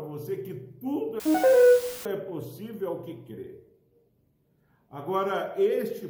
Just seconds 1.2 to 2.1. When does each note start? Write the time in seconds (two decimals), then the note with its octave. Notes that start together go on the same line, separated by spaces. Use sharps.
1.25 D#4
1.34 F#5
1.43 C5
1.53 B4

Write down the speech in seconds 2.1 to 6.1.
é possível ao que crê. Agora, este